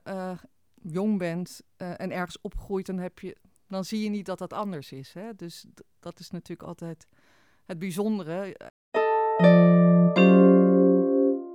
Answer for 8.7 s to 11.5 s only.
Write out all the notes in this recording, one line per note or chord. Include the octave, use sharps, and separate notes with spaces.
A4 D#5
F3 D5 D#5
F#3 C#4 F4 G4 C5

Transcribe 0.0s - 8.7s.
uh, jong bent uh, en ergens opgroeit, dan, heb je, dan zie je niet dat dat anders is. Hè? Dus dat is natuurlijk altijd het bijzondere.